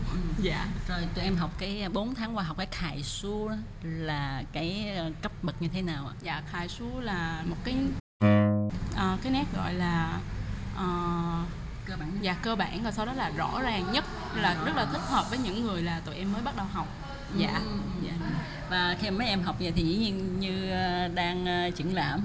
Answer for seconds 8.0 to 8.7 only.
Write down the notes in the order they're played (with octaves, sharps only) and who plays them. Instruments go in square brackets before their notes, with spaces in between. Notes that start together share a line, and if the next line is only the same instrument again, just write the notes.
[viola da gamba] G#2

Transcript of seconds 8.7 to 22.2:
ờ, cái nét gọi là ờ, cơ bản dạ cơ bản và sau đó là rõ ràng nhất là rất là thích hợp với những người là tụi em mới bắt đầu học dạ Ừ. dạ và khi mấy em học vậy thì dĩ nhiên như ờ, đang ờ, triển lãm